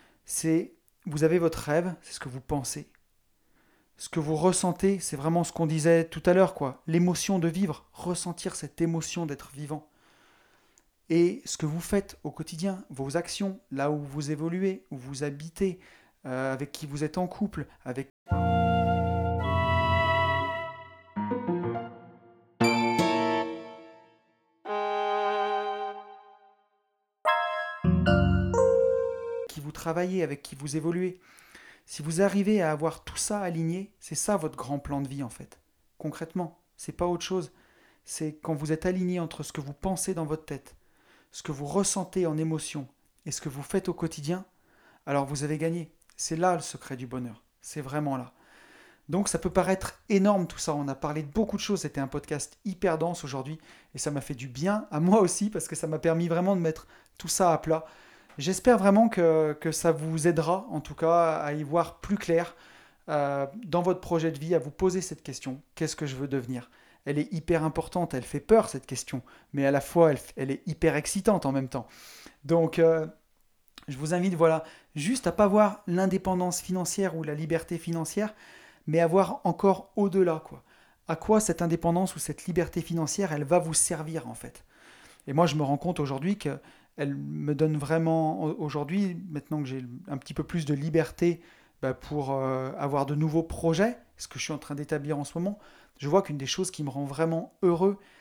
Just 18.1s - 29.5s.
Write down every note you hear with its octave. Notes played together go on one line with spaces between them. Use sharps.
F2 A#2 F3 A#3 D4 A#4 F5
F#2 C3 E5 B5 C#6
G#2
B3
F3
A#2
F5
A#2 A4 D7
E4 A#4 C#5
G#3 G5
D#5 F5 A#5 C6 E6 G#6
E2 A#2 F#3
C#2 F#2 F4 D5 F6 F#6
A#4 C5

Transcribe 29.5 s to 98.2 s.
qui vous travaillez, avec qui vous évoluez. Si vous arrivez à avoir tout ça aligné, c'est ça votre grand plan de vie en fait. Concrètement, c'est pas autre chose. C'est quand vous êtes aligné entre ce que vous pensez dans votre tête, ce que vous ressentez en émotion et ce que vous faites au quotidien, alors vous avez gagné. C'est là le secret du bonheur. C'est vraiment là. Donc ça peut paraître énorme tout ça. On a parlé de beaucoup de choses. C'était un podcast hyper dense aujourd'hui et ça m'a fait du bien à moi aussi parce que ça m'a permis vraiment de mettre tout ça à plat. J'espère vraiment que, ça vous aidera en tout cas à y voir plus clair euh, dans votre projet de vie, à vous poser cette question. Qu'est-ce que je veux devenir? Elle est hyper importante, elle fait peur cette question, mais à la fois elle, elle est hyper excitante en même temps. Donc euh, je vous invite voilà, juste à pas voir l'indépendance financière ou la liberté financière, mais à voir encore au-delà quoi. À quoi cette indépendance ou cette liberté financière, elle va vous servir en fait. Et moi je me rends compte aujourd'hui que elle me donne vraiment aujourd'hui, maintenant que j'ai un petit peu plus de liberté bah, pour euh, avoir de nouveaux projets, ce que je suis en train d'établir en ce moment, je vois qu'une des choses qui me rend vraiment heureux,